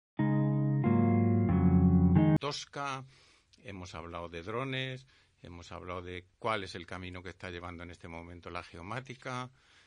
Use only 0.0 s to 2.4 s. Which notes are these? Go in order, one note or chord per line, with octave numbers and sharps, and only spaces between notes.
C#3 G#3 D#4
G#2 F#3 A#3 F4
F2 C#3 F#3
D#3 G#3 D#4